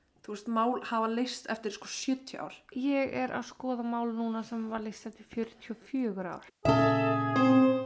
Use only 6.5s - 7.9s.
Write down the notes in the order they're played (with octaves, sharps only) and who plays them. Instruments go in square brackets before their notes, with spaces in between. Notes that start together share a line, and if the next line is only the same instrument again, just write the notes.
[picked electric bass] A#2 C#3 C#4 [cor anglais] G#4 [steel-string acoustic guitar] A4 E5
[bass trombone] C4 [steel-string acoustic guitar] C5